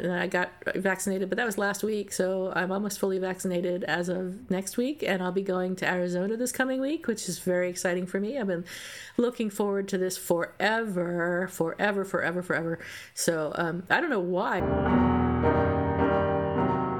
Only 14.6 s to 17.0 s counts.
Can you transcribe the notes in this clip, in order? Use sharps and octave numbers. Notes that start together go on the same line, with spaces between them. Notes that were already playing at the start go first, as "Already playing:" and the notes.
Already playing: E1 D2 C3 D#3 G3
E2 B2 F#3
F#2 D#3 G3 A#3 D#4
F#2 D#3 G3
C3 D#3 F#3 A#3